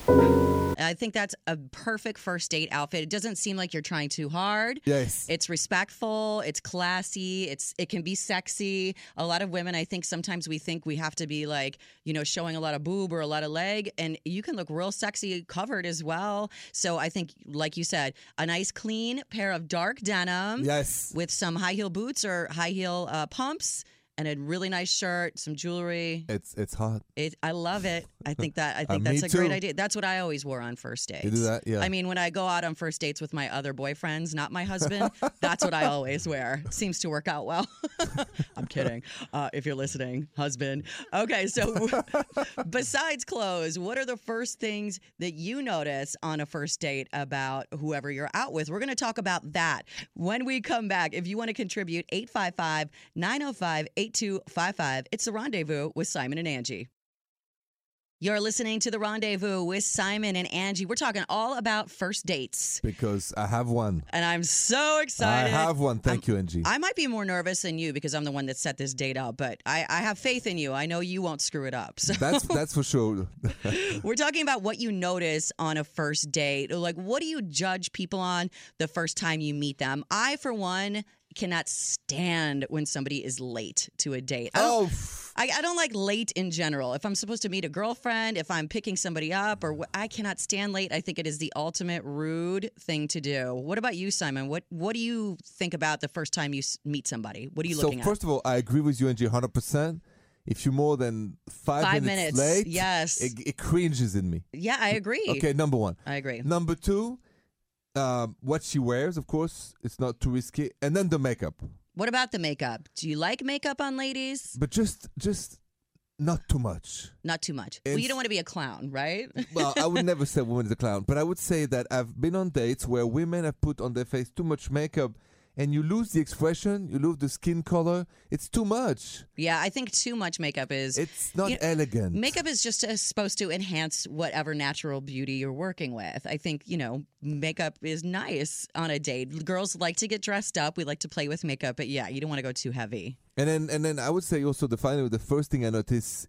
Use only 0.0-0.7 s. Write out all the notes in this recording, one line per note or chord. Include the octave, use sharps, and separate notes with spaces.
F2 C#3 F#3 B4
A#4